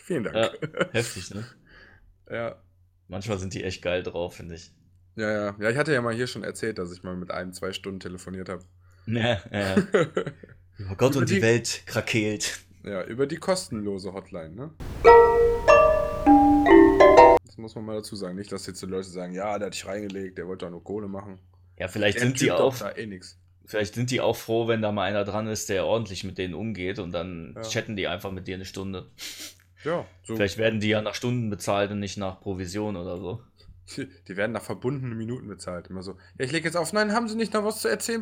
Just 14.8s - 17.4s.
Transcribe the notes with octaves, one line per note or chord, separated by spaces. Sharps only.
G#4 A#4 F5 A#5
D5 D#5 B5 D6
D4
E4 G4 F5
F#4 D5 D#5 F#5
B4 E5 F#5 G5 A#5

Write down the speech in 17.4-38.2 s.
Das muss man mal dazu sagen. Nicht, dass jetzt die Leute sagen, ja, der hat dich reingelegt, der wollte doch nur Kohle machen. Ja, vielleicht Der sind die auch, da eh nix. vielleicht sind die auch froh, wenn da mal einer dran ist, der ordentlich mit denen umgeht und dann Ja. chatten die einfach mit dir eine Stunde. Ja, so. Vielleicht werden die ja nach Stunden bezahlt und nicht nach Provision oder so. Die, werden nach verbundenen Minuten bezahlt. Immer so, ja, ich lege jetzt auf. Nein, haben Sie nicht noch was zu erzählen?